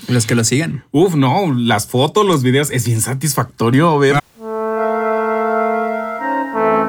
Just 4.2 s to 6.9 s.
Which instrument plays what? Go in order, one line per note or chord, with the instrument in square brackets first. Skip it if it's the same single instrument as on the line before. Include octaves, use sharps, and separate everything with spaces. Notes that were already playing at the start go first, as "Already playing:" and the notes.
[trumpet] A3
[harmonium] A#4 E5 F5
[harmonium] C#4 D#4 C5 [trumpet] A#5
[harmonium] F#2 E3 C4 [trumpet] A3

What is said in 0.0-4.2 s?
Los que lo sigan. Uf, no, las fotos, los videos, es bien satisfactorio verlo.